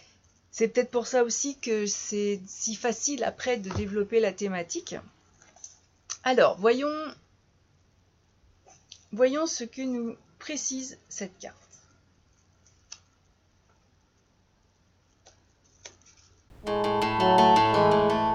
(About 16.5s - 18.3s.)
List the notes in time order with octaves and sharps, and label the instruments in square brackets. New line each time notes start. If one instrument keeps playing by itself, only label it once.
[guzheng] A2 [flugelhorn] G#3
[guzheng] A2
A2
[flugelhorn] F#3 [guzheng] A3
[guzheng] A3
A2
[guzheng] E3 [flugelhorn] G#3
[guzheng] A2
A3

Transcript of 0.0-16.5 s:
C'est peut-être pour ça aussi que c'est si facile après de développer la thématique. Alors, voyons, voyons ce que nous précise cette carte.